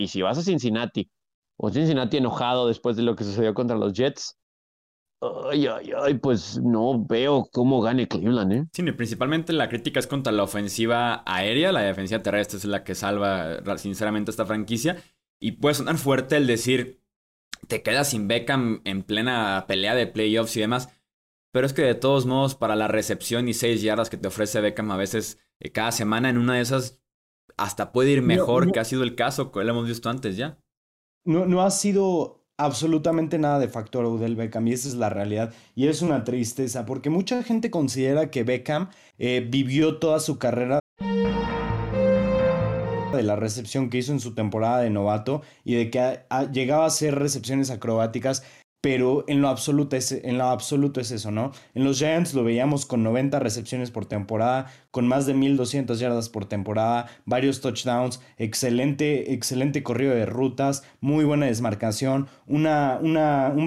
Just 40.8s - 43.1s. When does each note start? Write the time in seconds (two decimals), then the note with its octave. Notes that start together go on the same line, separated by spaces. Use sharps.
41.01 G3 A#4
41.24 A1
41.47 A1
41.69 A2
41.92 G3 C5
42.15 A1
42.38 A1
42.60 A2
42.83 F#3 A#4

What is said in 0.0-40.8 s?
Y si vas a Cincinnati, o Cincinnati enojado después de lo que sucedió contra los Jets, Ay, ay, ay, pues no veo cómo gane Cleveland, ¿eh? Sí, principalmente la crítica es contra la ofensiva aérea, la defensiva terrestre es la que salva sinceramente esta franquicia. Y puede sonar fuerte el decir, te quedas sin Beckham en plena pelea de playoffs y demás. Pero es que de todos modos, para la recepción y seis yardas que te ofrece Beckham a veces eh, cada semana en una de esas, hasta puede ir mejor, que ha sido el caso que lo hemos visto antes ya. No, no ha sido absolutamente nada de factor Odell Beckham y esa es la realidad y es una tristeza porque mucha gente considera que Beckham eh, vivió toda su carrera